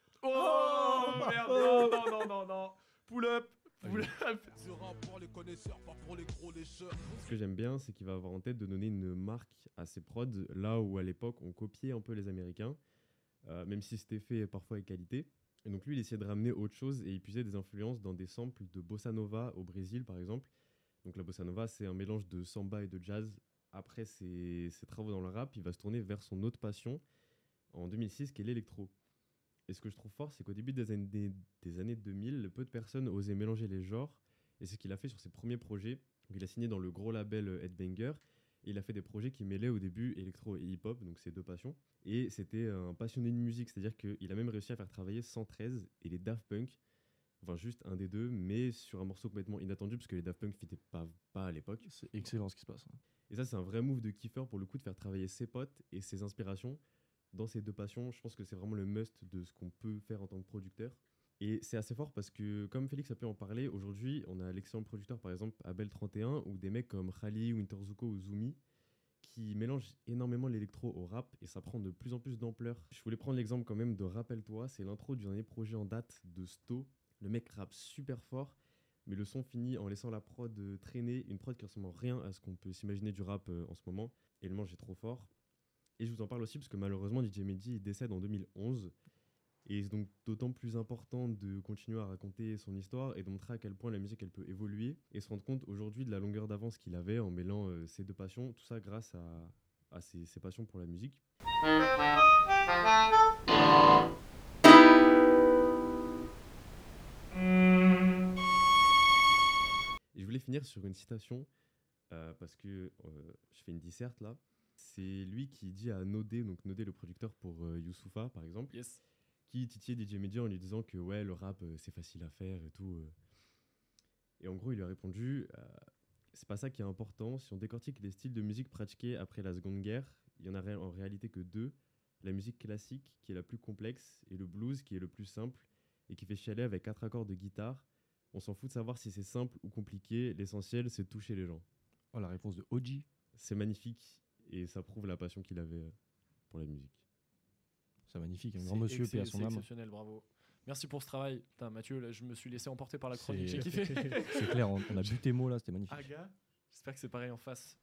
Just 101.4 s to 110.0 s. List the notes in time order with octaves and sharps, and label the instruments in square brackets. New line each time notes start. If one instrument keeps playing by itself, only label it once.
[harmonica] A#5
D#3
C4
D3
D#5
G4
F3
A3
A4
[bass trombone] A1 [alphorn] D3 [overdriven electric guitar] A3 B3 [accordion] C6
[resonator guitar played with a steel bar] B3 D#4 E4 G4 B4
[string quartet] F#3
C#6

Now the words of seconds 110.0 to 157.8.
Et je voulais finir sur une citation euh, parce que euh, je fais une disserte là. C'est lui qui dit à Nodé, donc Nodé le producteur pour euh, Youssoupha par exemple, Yes. qui titillait DJ Media en lui disant que ouais le rap c'est facile à faire et tout. Et en gros il lui a répondu euh, c'est pas ça qui est important. Si on décortique les styles de musique pratiqués après la Seconde Guerre, il y en a ré- en réalité que deux. La musique classique qui est la plus complexe et le blues qui est le plus simple et qui fait chialer avec quatre accords de guitare. On s'en fout de savoir si c'est simple ou compliqué. L'essentiel c'est de toucher les gens. Oh, la réponse de OG. C'est magnifique et ça prouve la passion qu'il avait euh, pour la musique. C'est magnifique. Un grand monsieur, paix à c'est son âme. exceptionnel, bravo. Merci pour ce travail. Putain, Mathieu, là, je me suis laissé emporter par la chronique. J'ai kiffé. C'est clair, on, on a bu tes mots là, c'était magnifique. Aga, j'espère que c'est pareil en face.